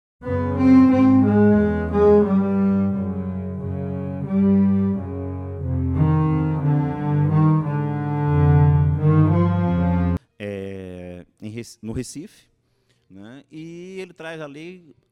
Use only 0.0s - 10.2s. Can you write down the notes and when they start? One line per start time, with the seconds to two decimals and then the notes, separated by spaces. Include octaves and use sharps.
0.23 F#2 C#3 B3
0.57 C4
0.91 G#2 C4
1.25 G#3
1.58 E2 C#3
1.92 G#3
2.25 G2 G3
2.92 F#2 C#3
3.60 F#2 C#3
4.27 G2 G3
4.94 F#2 C#3
5.62 F2 C3
5.95 D#3
6.29 F2 C3
6.62 D3
6.96 G2
7.30 D#3
7.64 G#2 D3
8.31 F2 C3
8.98 G2 D#3
9.32 F3
9.66 F2 C#3